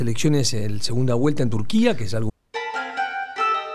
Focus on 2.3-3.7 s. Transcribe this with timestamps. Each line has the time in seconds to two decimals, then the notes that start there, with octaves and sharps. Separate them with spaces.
2.54 A#4 A5 B5
2.74 C4 F5 G5 G#5
2.97 F#5 G5
3.36 G4 A4 E6
3.54 D#5